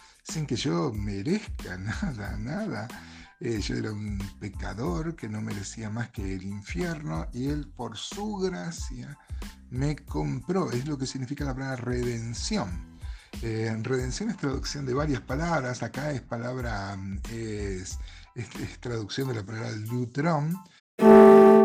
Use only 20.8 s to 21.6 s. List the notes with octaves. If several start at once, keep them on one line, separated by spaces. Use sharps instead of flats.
A3 G4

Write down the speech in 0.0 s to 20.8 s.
sin que yo merezca nada, nada. Eh, yo era un pecador que no merecía más que el infierno y Él por su gracia me compró. Es lo que significa la palabra redención. Eh, redención es traducción de varias palabras. Acá es palabra, es, traducción de la palabra lutron,